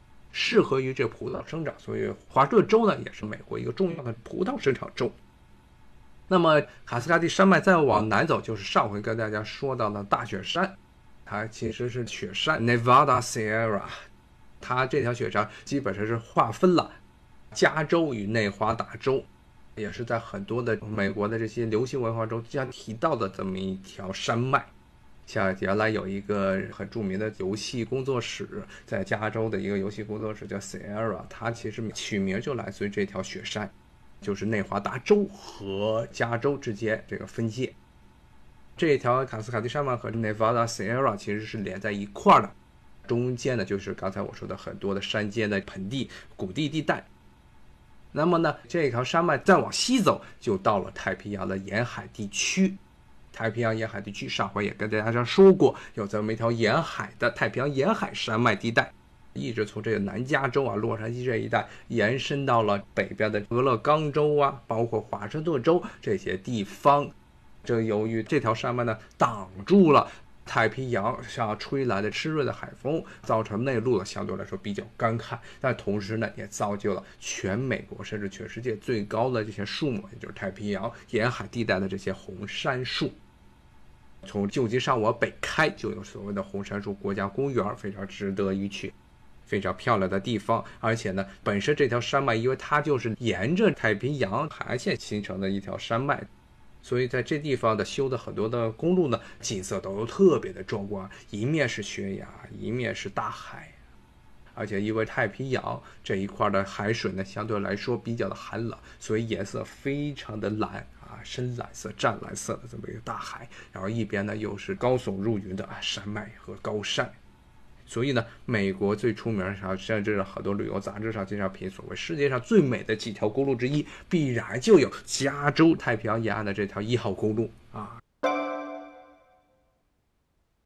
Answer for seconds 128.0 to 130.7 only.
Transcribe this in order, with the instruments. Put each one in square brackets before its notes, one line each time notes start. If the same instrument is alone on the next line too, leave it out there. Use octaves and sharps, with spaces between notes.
[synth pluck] D4 C5 E5 F#5 D6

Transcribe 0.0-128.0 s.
适合于这葡萄生长，所以华盛顿州呢也是美国一个重要的葡萄生产州。那么卡斯卡蒂山脉再往南走，就是上回跟大家说到的大雪山，它其实是雪山 Nevada Sierra，它这条雪山基本上是划分了加州与内华达州。也是在很多的美国的这些流行文化中经常提到的这么一条山脉，像原来有一个很著名的游戏工作室，在加州的一个游戏工作室叫 Sierra，它其实取名就来自于这条雪山，就是内华达州和加州之间这个分界。这条卡斯卡蒂山脉和 Nevada Sierra 其实是连在一块儿的，中间呢就是刚才我说的很多的山间的盆地、谷地地带。那么呢，这条山脉再往西走，就到了太平洋的沿海地区。太平洋沿海地区，上回也跟大家说过，有这么一条沿海的太平洋沿海山脉地带，一直从这个南加州啊、洛杉矶这一带延伸到了北边的俄勒冈州啊，包括华盛顿州这些地方。这由于这条山脉呢，挡住了。太平洋上吹来的湿润的海风，造成内陆的相对来说比较干旱，但同时呢，也造就了全美国甚至全世界最高的这些树木，也就是太平洋沿海地带的这些红杉树。从旧金山往北开，就有所谓的红杉树国家公园，非常值得一去，非常漂亮的地方。而且呢，本身这条山脉，因为它就是沿着太平洋海岸线形成的一条山脉。所以在这地方的修的很多的公路呢，景色都特别的壮观，一面是悬崖，一面是大海，而且因为太平洋这一块的海水呢，相对来说比较的寒冷，所以颜色非常的蓝啊，深蓝色、湛蓝色的这么一个大海，然后一边呢又是高耸入云的山脉和高山。所以呢，美国最出名的上，甚至很多旅游杂志上经常评所谓世界上最美的几条公路之一，必然就有加州太平洋沿岸的这条一号公路啊。